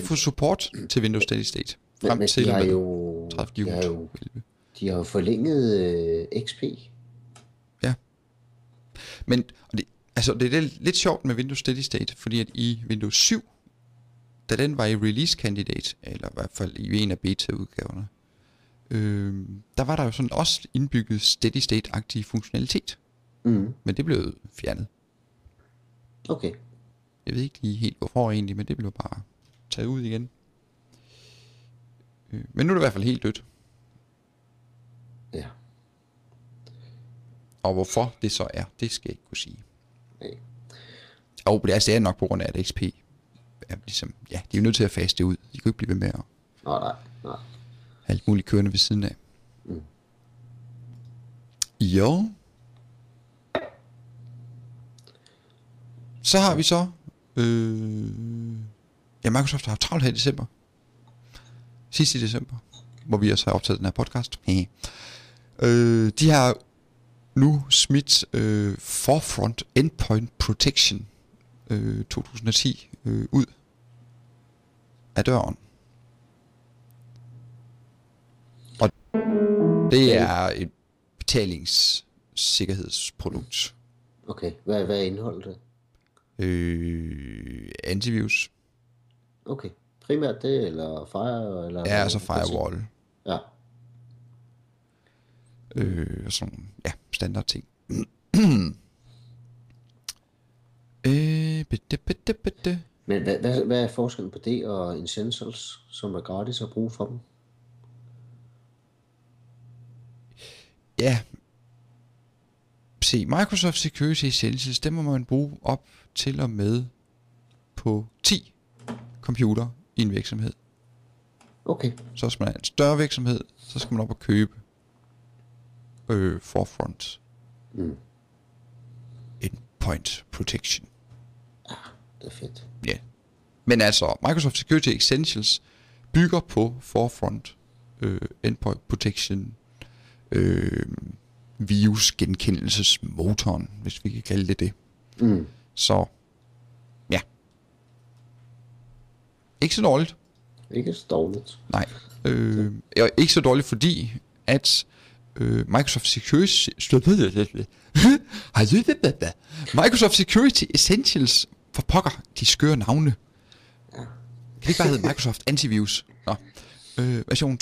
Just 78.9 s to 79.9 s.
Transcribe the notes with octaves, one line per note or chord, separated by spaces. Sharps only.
A3
G#3
E3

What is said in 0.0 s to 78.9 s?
få support til Windows Steady State. Men, Frem men til de har jo, 30. de har jo, de har jo forlænget øh, XP. Ja. Men det, altså, det er lidt, lidt sjovt med Windows Steady State, fordi at i Windows 7, da den var i release candidate, eller i hvert fald i en af beta-udgaverne, øh, der var der jo sådan også indbygget Steady State-agtig funktionalitet. Mm. Men det blev fjernet. Okay. Jeg ved ikke lige helt hvorfor egentlig, men det blev bare taget ud igen. Øh, men nu er det i hvert fald helt dødt. Ja. Og hvorfor det så er, det skal jeg ikke kunne sige. Nej. Og det er stadig nok på grund af, at XP er ligesom, ja, de er jo nødt til at faste det ud. De kan jo ikke blive ved med at nej. Nej. have alt muligt kørende ved siden af. Mm. Jo. Så har vi så, øh, ja, Microsoft har haft travlt her i december. Sidst i december, hvor vi også har optaget den her podcast. øh, de har nu smidt øh, Forefront Endpoint Protection øh, 2010 øh, ud af døren. Og